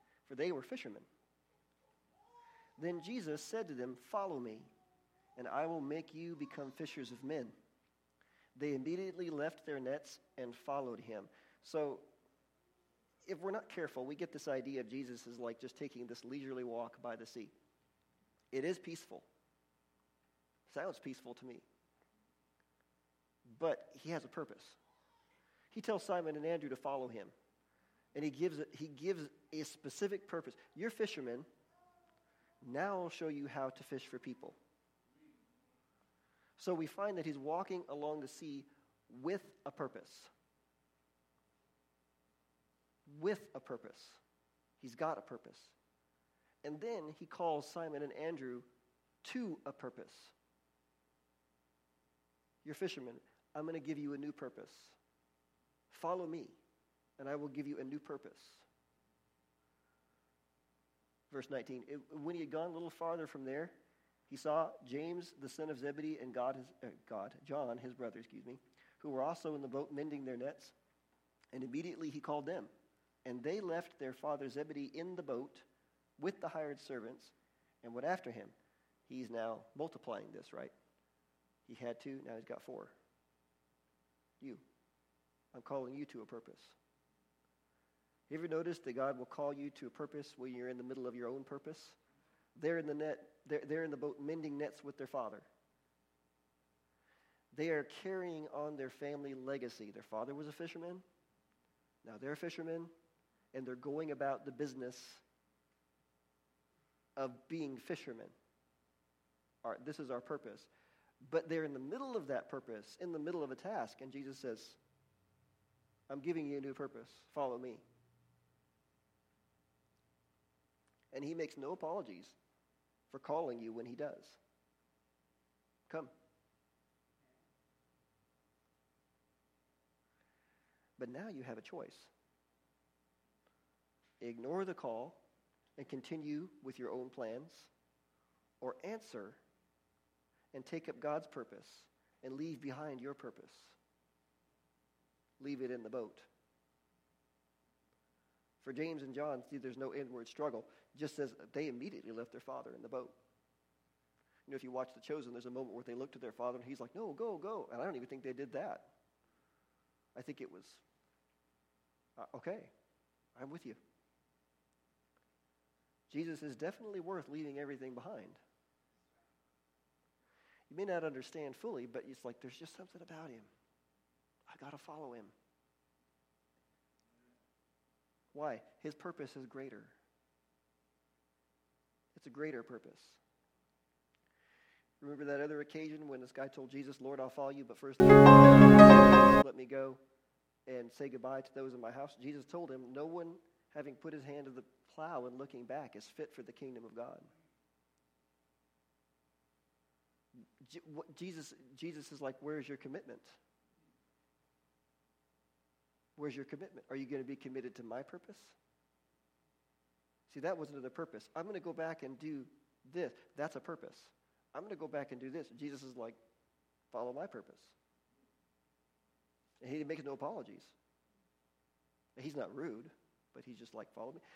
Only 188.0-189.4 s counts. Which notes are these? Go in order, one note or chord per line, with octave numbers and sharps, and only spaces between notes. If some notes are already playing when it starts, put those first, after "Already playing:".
Already playing: C#3 G#3 C#4 F#4
G#4
C5
C#5
C#5
D#5
C5
C#5
C5